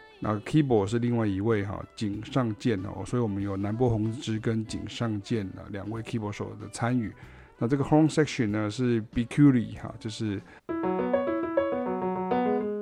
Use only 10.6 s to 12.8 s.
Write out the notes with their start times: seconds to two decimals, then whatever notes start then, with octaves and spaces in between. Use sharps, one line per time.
10.69 E4
10.83 F#3
10.99 B3
11.13 C#5
11.27 E4
11.43 E4
11.57 C#5
11.72 B3
11.86 F#3
12.01 F#3
12.15 F#3
12.31 B3
12.45 G#3
12.60 G#3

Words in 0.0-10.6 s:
那 keyboard 是另外一位哈井上健哦，所以我们有南波弘之跟井上健的两位 keyboard 手的参与。那这个 horn section 呢是 Bikuri 哈，就是